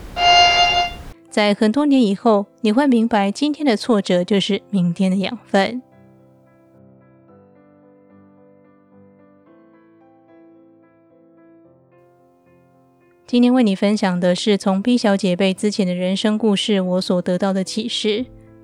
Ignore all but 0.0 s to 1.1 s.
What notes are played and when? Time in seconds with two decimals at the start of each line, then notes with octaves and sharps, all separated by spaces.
0.20 F5